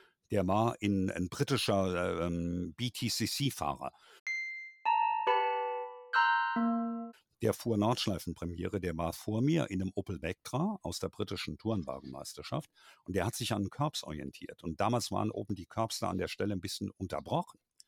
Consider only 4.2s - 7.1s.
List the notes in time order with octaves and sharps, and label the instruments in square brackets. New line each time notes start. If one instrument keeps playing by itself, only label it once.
[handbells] C7
A5 A#5
G4 B4 A5 B5 C#7
A#5 C6 E6 F#6 G6
A#3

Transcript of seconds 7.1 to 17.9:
Der fuhr Nordschleifenpremiere, der war vor mir in einem Opel Vectra aus der britischen Tourenwagenmeisterschaft und der hat sich an den Curbs orientiert. Und damals waren oben die Curbs da an der Stelle ein bisschen unterbrochen.